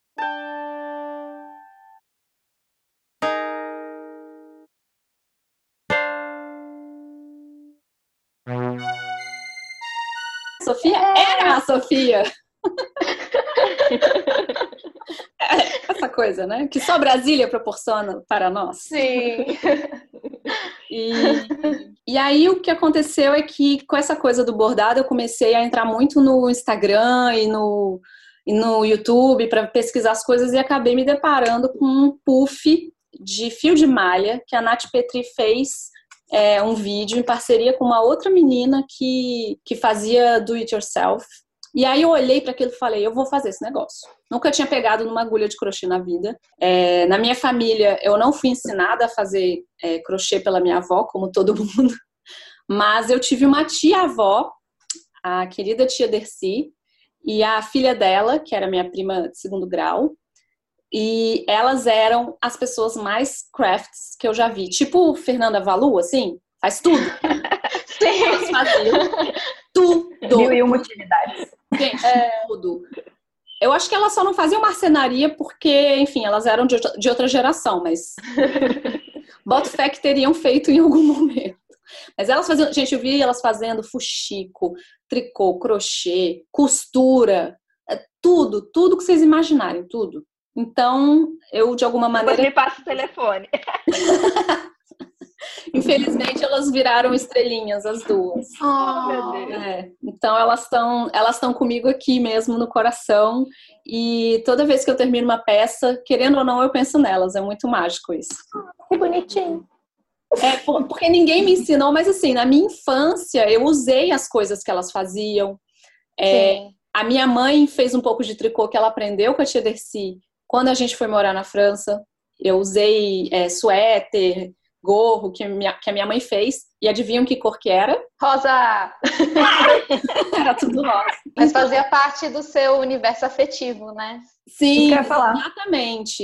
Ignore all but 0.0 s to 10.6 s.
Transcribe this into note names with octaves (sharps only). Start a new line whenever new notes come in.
D4 G5 A5
D#4 G#4 A#4
D4 C5 F5
B2
F#5
C7
A#5
F#6